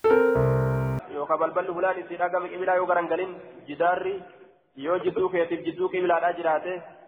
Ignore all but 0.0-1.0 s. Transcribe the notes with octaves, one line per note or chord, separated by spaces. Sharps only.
A4
C4 A#4
C2